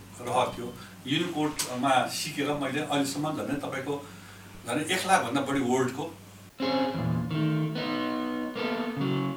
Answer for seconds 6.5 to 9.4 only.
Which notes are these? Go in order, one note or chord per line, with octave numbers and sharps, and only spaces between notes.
C4 C#4 G#4
E2 A#2
D#3 A3
B3 D#4
A#3 B3 A4
C#3 F#3